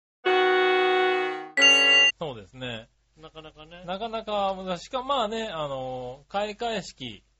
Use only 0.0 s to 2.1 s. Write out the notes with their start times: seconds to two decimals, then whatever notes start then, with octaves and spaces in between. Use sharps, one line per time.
0.25 D#3 B3 F#4
1.57 G2 D3 C#4 B6 F7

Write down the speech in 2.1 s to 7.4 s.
そうですね。なかなかね。なかなか難しい。しかもまあね、あの、開会式